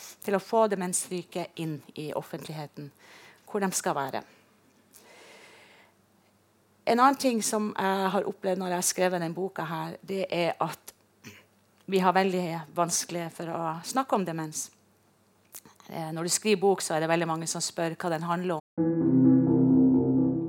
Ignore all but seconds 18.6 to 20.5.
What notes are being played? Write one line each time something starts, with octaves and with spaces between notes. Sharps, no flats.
E3
C3
E3
C2
C2
C2
E3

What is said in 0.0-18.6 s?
til å få demenssyke inn i offentligheten, hvor de skal være. En annen ting som jeg har opplevd når jeg har skrevet denne boka, her, det er at vi har veldig vanskelig for å snakke om demens. Eh, når du skriver bok, så er det veldig mange som spør hva den handler